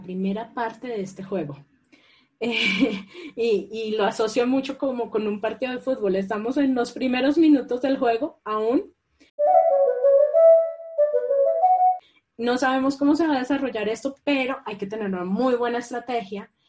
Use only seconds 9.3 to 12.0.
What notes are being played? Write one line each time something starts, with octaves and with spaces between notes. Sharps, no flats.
D5
F#5
E5
C#5
B4
C#5
D5
E5
D5
B4
C#5
E5
F#5
F#5